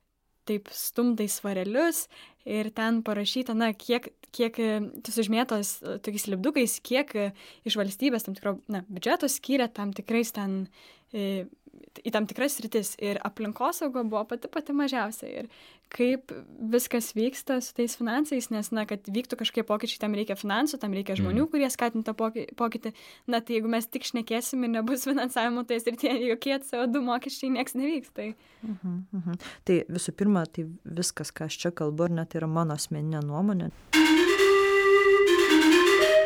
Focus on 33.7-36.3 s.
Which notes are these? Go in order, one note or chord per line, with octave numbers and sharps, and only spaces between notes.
D#4
D#4
F4
G4
G4
F4
G4
D#4
D#4
F4
G4
D#5